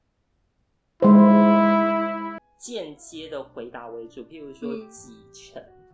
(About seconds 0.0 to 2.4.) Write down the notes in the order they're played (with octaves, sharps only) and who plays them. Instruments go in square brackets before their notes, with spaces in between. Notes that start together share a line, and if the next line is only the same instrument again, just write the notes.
[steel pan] G#3 C5 [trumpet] E4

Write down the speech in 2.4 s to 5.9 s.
间接的回答为主，譬如说几成，